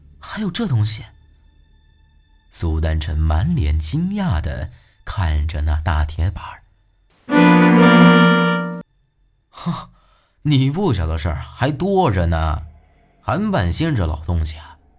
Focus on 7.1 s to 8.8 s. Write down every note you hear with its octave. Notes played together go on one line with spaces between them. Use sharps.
F3 A#3 B3 D4 B4
A#4 D5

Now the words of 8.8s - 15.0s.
哈，你不晓得事儿还多着呢。韩半仙这老东西啊，